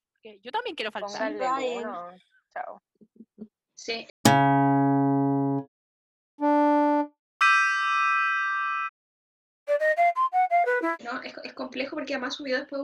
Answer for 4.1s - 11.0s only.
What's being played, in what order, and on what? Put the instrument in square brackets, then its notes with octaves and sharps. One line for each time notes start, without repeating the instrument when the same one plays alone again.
[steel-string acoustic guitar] C#3
[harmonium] D4
[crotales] D6 E6 G6 B6 D#7
[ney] D5
D#5
F5
C6
F#5
F5
B4
E4